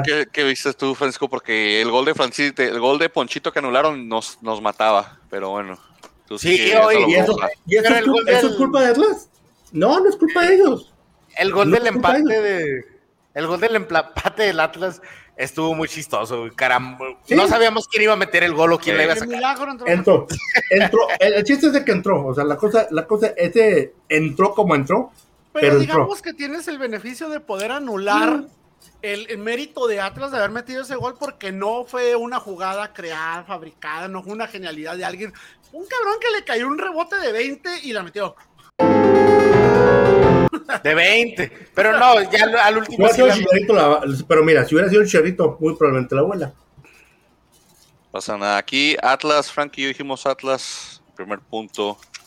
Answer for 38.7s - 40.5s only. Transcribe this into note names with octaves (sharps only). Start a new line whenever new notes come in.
G#2 E3 A3 C4 A4
G#4
G4
G#4
G#4
G#4
G4
C2 B2 F#3 G#4
A#4
B4
C#5
G4
F#1 C3 F3 A4